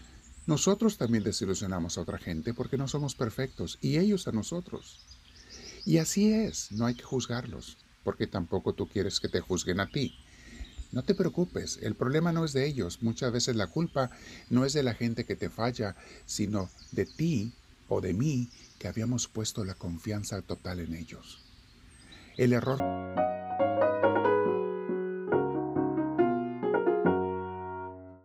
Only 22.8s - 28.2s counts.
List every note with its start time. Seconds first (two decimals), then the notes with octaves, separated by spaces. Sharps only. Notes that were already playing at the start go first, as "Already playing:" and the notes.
Already playing: F#2 C#5 F5
23.16 F#2 D#5 F#5
23.50 F#5
23.59 G#2 C#5 F5
23.77 C#5
23.81 B4 D#5
24.02 G#2 A#4 C#5
24.15 A#4
24.24 G#4 B4
24.46 F#3
24.89 F#3
25.27 G#4
25.32 C#2 F#4 A#4
25.54 D#4 F#4
25.75 C#2 D#4 F#4
25.97 D#4
26.18 B2 F4
26.62 F#3 G#4
26.74 A#4
26.86 F4 G#4
27.05 F#2 F#4 A#4